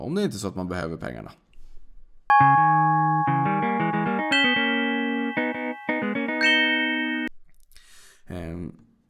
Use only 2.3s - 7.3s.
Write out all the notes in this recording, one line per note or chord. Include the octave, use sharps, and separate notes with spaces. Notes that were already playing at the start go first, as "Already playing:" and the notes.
Already playing: G#5 C#6 G#6
C#3
D#3
C#3 E3
D#3 G3
G3 A#3
E3 G#3
E3 G#3
G3 A#3
D#4
C#4 G6 B6 E7 G7
B3
A#3 C#4
B3 D#4
B3 D#4
B3 D#4
G#3 B3
A#3 C#4
B3 D#4
G6 A#6 C#7 E7 G7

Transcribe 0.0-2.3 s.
Om det inte är så att man behöver pengarna.